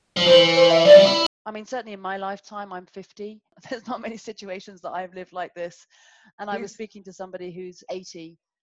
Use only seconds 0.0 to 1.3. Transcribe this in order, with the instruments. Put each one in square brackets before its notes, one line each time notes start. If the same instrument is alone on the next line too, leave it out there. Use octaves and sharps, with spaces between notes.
[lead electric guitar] F3
[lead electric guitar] E3 [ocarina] C5
[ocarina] C5
E5
[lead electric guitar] F3 [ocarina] D5
[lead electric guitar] G3
E4